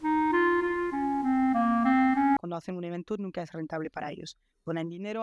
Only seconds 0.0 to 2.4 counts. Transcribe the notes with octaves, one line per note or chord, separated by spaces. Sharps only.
D#4
F4
F4
C#4
C4
A#3
C4
C#4